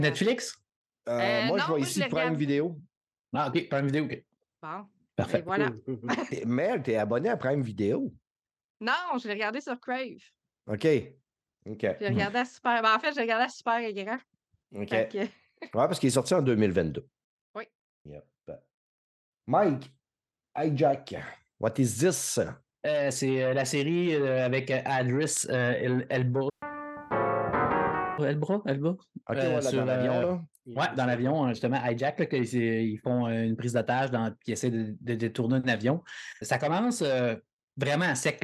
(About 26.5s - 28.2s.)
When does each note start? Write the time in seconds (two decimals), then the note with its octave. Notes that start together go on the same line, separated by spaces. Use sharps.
26.62 D4
27.11 A2 C#3 F3 G3 C#4 A4
27.53 A#2 D3 G3 B3 C4
27.71 D#3 F#3 D#4 G4 G#4
27.94 F#4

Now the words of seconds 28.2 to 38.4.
Elbra? Elba? Ouais, sur, dans l'avion. Ouais, dans l'avion, justement, hijack, là, ils font une prise d'otage, dans- puis ils essaient de, détourner un avion. Ça commence vraiment à sec.